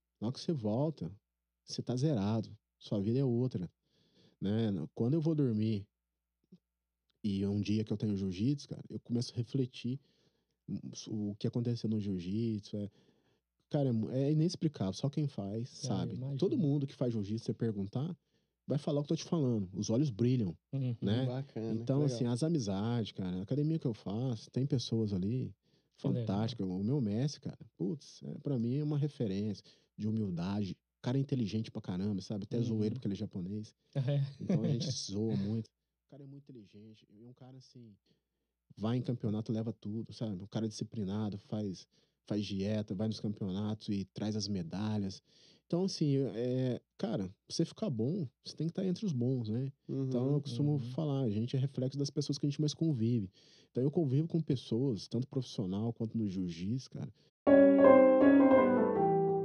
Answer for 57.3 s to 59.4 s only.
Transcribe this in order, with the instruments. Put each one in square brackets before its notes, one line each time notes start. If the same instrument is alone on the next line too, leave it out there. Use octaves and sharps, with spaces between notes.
[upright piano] G3 C#4 C#5
C#5
C4 D#4 C5
C#4 D#4 C#5
C4 C5
C5
G3 B3 B4
A3 A4
E3 G4
G4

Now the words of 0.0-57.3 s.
na hora que você volta, você tá zerado. Sua vida é outra. Né? Quando eu vou dormir e é um dia que eu tenho jiu-jitsu, cara, eu começo a refletir o que aconteceu no jiu-jitsu. É... Cara, é é inexplicável. Só quem faz sabe. imagino. Todo mundo que faz jiu-jitsu, você perguntar, vai falar o que eu tô te falando. Os olhos brilham Uhum. né? Bacana. Então, assim, as amizades, cara, a academia que eu faço, tem pessoas ali fantásticas. O meu mestre, cara, putz, é, pra mim é uma referência de humildade. O cara é inteligente pra caramba, sabe? Até Uhum. zoeiro porque ele é japonês. É. Então a gente zoa muito. O cara é muito inteligente. E um cara, assim, vai em campeonato, leva tudo, sabe? Um cara disciplinado, faz, faz dieta, vai nos campeonatos e traz as medalhas. Então, assim, é, cara, pra você ficar bom, você tem que estar entre os bons, né? Uhum. Então, eu costumo uhum. falar, a gente é reflexo das pessoas que a gente mais convive. Então, eu convivo com pessoas, tanto profissional quanto no jiu-jitsu, cara,